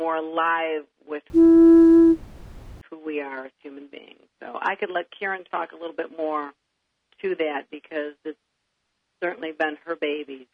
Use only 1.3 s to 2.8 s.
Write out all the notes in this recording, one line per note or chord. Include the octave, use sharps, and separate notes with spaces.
E4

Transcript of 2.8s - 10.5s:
who we are as human beings. So I could let Karen talk a little bit more to that because it's certainly been her baby.